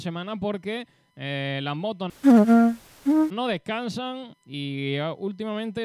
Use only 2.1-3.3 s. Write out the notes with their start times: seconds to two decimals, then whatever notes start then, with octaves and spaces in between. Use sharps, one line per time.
2.24 C#4
2.30 A#3
2.38 G#3
2.46 A#3
3.06 C#4
3.11 D#4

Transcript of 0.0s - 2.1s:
semana porque eh, las motos